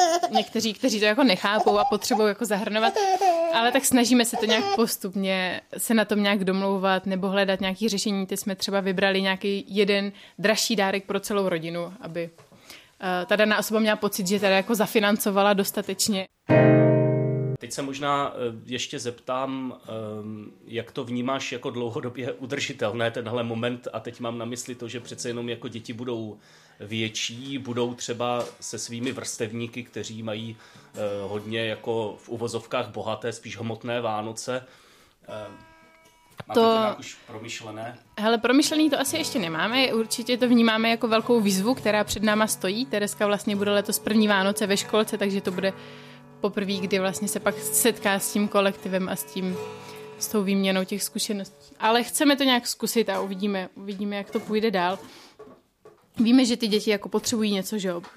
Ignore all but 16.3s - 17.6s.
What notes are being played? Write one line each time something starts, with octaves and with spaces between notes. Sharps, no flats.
C3 D#3 A3 D#4